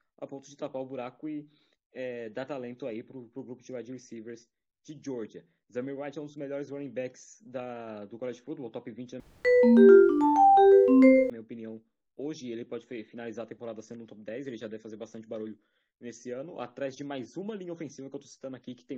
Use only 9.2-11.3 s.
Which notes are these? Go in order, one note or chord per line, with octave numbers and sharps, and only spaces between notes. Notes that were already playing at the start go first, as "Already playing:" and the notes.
B4
A#3
G4
F4
D4
A5
G5
G4
B4
C4
C5
B4